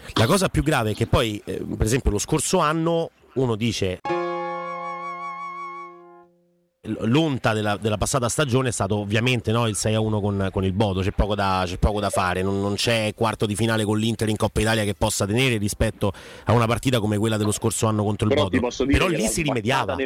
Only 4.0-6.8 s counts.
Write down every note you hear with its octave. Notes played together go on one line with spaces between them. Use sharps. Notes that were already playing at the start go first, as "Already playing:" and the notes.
F3 F4 C#5 G#5 C#6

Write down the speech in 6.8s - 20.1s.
l'onta della, della, passata stagione è stato ovviamente no, il 6-1 con, con il Bodo, c'è poco da, c'è poco da fare, non, non, c'è quarto di finale con l'Inter in Coppa Italia che possa tenere rispetto a una partita come quella dello scorso anno contro il Però Bodo. Però lì si rimediava.